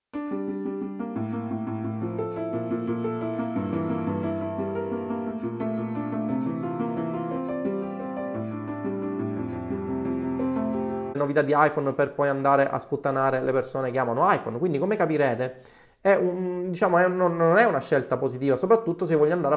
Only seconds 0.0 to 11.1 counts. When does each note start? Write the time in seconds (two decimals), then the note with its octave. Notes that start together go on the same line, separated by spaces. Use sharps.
0.13 D4
0.31 G3
0.48 G3
0.65 G3
0.81 G3
0.99 A#3
1.16 A2
1.33 A#3
1.51 A2
1.67 A2
1.84 A2
2.02 F3
2.19 A4
2.36 E4
2.53 A#2
2.70 A#2
2.87 A#2
3.04 A4
3.21 E4
3.38 A#3
3.56 G2
3.73 E3
3.89 A#3
4.07 G2
4.23 E4
4.41 E4
4.58 G3
4.75 A#4
4.91 A#3
5.09 A#3
5.27 A3
5.43 A#2
5.60 A3
5.77 A#2
5.95 D4
6.12 A3
6.29 C3
6.46 E3
6.63 F4
6.80 A#3
6.97 E3
7.14 F4
7.31 C4
7.49 D5
7.65 G3
7.82 G4
8.00 C4
8.17 D5
8.34 A2
8.51 D4
8.68 D4
8.84 G3
9.02 D4
9.19 A2
9.37 F2
9.53 F2
9.70 G3
9.88 C3
10.05 F2
10.22 C3
10.39 C4
10.56 A3
10.73 G4
10.90 G4